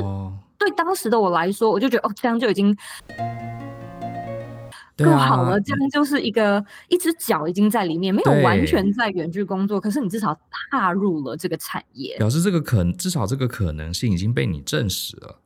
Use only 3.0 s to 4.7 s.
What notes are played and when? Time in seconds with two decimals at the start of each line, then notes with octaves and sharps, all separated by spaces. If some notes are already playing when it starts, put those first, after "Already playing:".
3.09 D#5
3.18 A#2 F5
3.39 A#2
3.60 C#4
3.81 F3
4.01 A#2 F5
4.14 D#5
4.23 A#2 C#5
4.40 C#4 D#5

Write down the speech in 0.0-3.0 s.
哦对当时的我来说，我就觉得哦，这样就已经